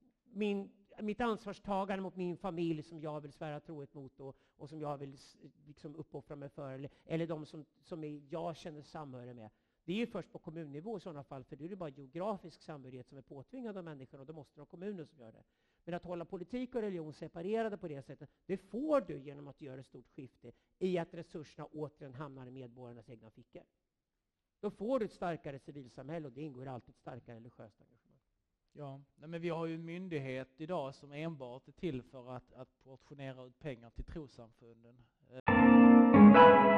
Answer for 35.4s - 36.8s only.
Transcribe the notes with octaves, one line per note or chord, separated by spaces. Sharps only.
A#3 C4 D4 A5
G#3 C#4
B4 E5 G#5 B5
E5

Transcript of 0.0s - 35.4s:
min, mitt ansvarstagande mot min familj som jag vill svära trohet mot och, och som jag vill liksom uppoffra mig för, eller, eller de som, som är, jag känner samhörighet med. Det är ju först på kommunnivå i sådana fall, för då är det bara geografisk samhörighet som är påtvingad av människan och då måste det vara kommunen som gör det. Men att hålla politik och religion separerade på det sättet, det får du genom att göra ett stort skifte i att resurserna återigen hamnar i medborgarnas egna fickor. Då får du ett starkare civilsamhälle och det ingår alltid ett starkare religiöst engagemang. Ja, men vi har ju en myndighet idag som enbart är till för att, att portionera ut pengar till trossamfunden,